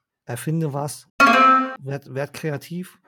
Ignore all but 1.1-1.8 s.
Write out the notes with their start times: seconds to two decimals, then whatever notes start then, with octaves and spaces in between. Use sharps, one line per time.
1.20 C#4
1.27 A#3
1.33 C4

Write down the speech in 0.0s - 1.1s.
Erfinde was.